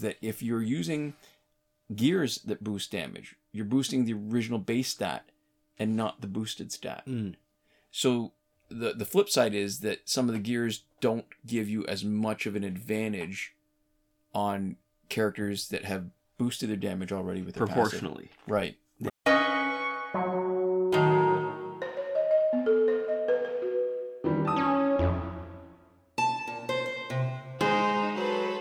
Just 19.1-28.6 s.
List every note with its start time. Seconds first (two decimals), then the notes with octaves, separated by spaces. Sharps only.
19.26 C#4 B4 D#5 C#6
20.14 F#3
20.92 A2 D#3
21.82 C5
21.97 C#5
22.15 D#5
22.31 D#5
22.53 B3
22.66 A4
22.88 C5
23.08 D#5
23.28 B4
23.45 B4
23.62 F#4
24.24 D#3 E3 G3
24.45 A5 D#6
24.56 C#4
24.99 F2 E4
26.18 A5
26.47 A#2
26.69 C5
26.86 C5
27.10 C3
27.61 G#3 D#4 C5
28.16 F#3 A4 B4 C5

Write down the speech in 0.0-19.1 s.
that if you're using gears that boost damage, you're boosting the original base stat and not the boosted stat. Mm. So the the flip side is that some of the gears don't give you as much of an advantage on characters that have boosted their damage already with their passive. Proportionally. Right, Yeah.